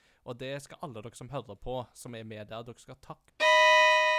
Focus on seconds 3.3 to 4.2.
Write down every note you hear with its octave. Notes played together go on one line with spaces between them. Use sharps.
D#5 B5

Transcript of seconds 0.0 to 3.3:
Og det skal alle dere som hører på, som er med der, dere skal takke